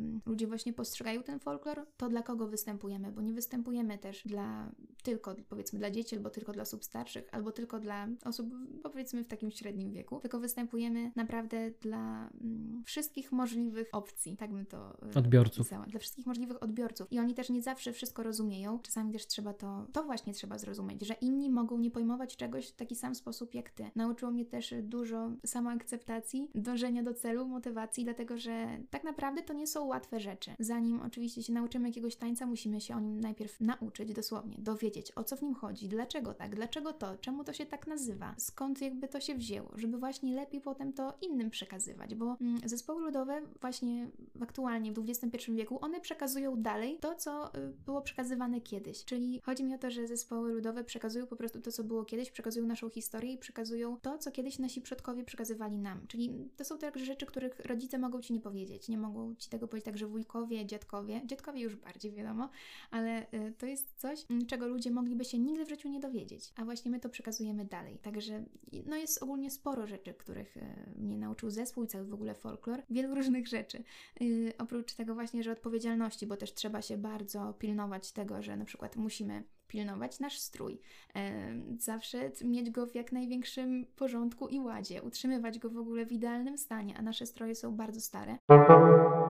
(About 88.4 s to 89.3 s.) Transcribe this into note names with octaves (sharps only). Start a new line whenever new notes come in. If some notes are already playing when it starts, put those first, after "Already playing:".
D3
E3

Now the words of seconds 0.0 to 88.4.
ludzie właśnie postrzegają ten folklor, to dla kogo występujemy, bo nie występujemy też dla tylko powiedzmy dla dzieci, albo tylko dla osób starszych, albo tylko dla osób powiedzmy w takim średnim wieku, tylko występujemy naprawdę dla mm, wszystkich możliwych opcji, tak bym to y, odbiorców. Pisała, dla wszystkich możliwych odbiorców. I oni też nie zawsze wszystko rozumieją. Czasami też trzeba to, to właśnie trzeba zrozumieć, że inni mogą nie pojmować czegoś w taki sam sposób jak ty. Nauczyło mnie też dużo samoakceptacji, dążenia do celu, motywacji, dlatego że tak naprawdę to nie są łatwe rzeczy. Zanim oczywiście się nauczymy jakiegoś tańca, musimy się o nim najpierw nauczyć dosłownie, dowiedzieć o co w nim chodzi, dlaczego tak, dlaczego to, czemu to się tak nazywa, skąd jakby to się wzięło, żeby właśnie lepiej potem to innym przekazywać, bo mm, zespoły ludowe właśnie aktualnie w XXI wieku, one przekazują dalej to, co y, było przekazywane kiedyś. Czyli chodzi mi o to, że zespoły ludowe przekazują po prostu to, co było kiedyś, przekazują naszą historię i przekazują to, co kiedyś nasi przodkowie przekazywali nam. Czyli to są także rzeczy, których rodzice mogą ci nie powiedzieć. Nie mogą ci tego powiedzieć także wujkowie, dziadkowie. Dziadkowie już bardziej wiadomo, ale y, to jest coś, mm, czego ludzie mogliby się nigdy w życiu nie dowiedzieć. A właśnie my to przekazujemy dalej. Także no jest ogólnie sporo rzeczy, których e, mnie nauczył zespół i cały w ogóle folklor. Wielu różnych rzeczy. Yy, oprócz tego właśnie, że odpowiedzialności, bo też trzeba się bardzo pilnować tego, że na przykład musimy pilnować nasz strój, zawsze mieć go w jak największym porządku i ładzie, utrzymywać go w ogóle w idealnym stanie, a nasze stroje są bardzo stare.